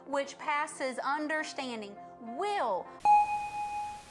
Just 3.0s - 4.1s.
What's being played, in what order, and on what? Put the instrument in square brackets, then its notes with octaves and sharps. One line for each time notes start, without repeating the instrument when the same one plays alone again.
[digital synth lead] G#5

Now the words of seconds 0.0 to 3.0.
which passes understanding will